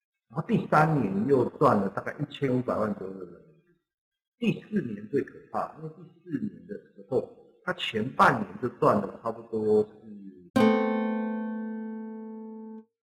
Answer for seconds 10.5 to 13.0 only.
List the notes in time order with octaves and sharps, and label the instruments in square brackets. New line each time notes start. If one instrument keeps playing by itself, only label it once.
[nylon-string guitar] A3 B3 C4